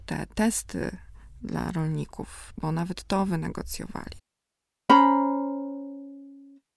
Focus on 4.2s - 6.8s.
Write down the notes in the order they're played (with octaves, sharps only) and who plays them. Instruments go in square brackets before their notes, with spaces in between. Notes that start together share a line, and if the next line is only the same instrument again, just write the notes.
[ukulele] C#4 C5 A#5 B5